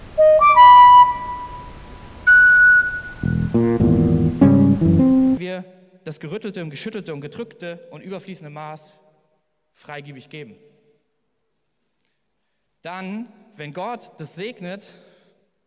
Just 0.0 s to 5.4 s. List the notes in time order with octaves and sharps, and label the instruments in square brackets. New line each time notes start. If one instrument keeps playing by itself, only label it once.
[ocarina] D#5
D6
B5
[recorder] F#6
[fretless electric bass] E1
A#2
G#1 E2 A#2
G#2 C#3 G3 C#4
F#2 E3
C4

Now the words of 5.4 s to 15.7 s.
wir das gerüttelte und geschüttelte und gedrückte und überfließende Maß freigebig geben. Dann, wenn Gott das segnet,